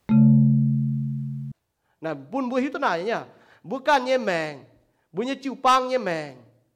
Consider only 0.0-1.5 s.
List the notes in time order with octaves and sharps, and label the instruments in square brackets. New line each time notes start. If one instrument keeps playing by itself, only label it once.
[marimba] C#3 A3